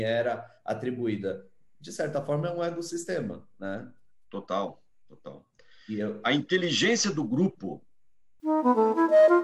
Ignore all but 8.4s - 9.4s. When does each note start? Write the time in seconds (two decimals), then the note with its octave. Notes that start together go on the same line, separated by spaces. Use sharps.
8.44 D#4
8.64 B3
8.76 A3
8.95 E4
9.10 D#5
9.29 F4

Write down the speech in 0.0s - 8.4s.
era atribuída. De certa forma, é um ecossistema, né? Total, total. Eu... A inteligência do grupo